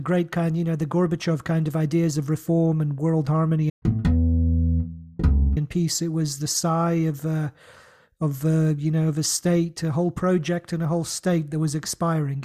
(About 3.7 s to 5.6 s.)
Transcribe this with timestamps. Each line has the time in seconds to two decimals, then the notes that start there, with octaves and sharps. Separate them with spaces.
3.85 A2
4.05 E2
5.19 F1 C#2